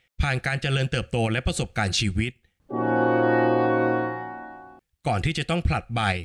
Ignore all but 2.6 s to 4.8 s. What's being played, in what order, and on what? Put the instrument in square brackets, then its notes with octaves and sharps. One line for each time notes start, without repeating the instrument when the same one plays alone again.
[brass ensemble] A#2 F3 C#4 D#4 F#4